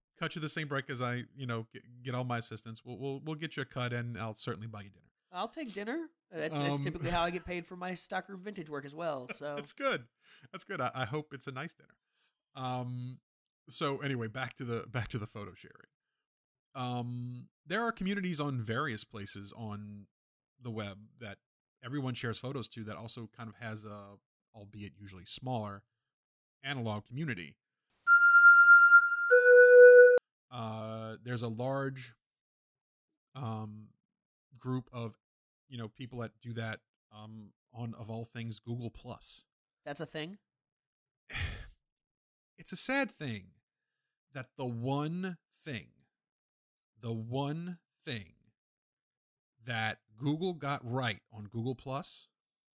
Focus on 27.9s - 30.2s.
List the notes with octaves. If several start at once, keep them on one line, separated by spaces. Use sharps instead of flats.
F6
B4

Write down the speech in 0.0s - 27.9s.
cut you the same break as I you know get, get all my assistants. We'll, we'll we'll get you a cut, and I'll certainly buy you dinner. I'll take dinner. That's, that's Um, typically how I get paid for my stockroom vintage work as well. So That's good. That's good. I, I hope it's a nice dinner. Um. So anyway, back to the back to the photo sharing. Um, there are communities on various places on the web that everyone shares photos to. That also kind of has a, albeit usually smaller, analog community.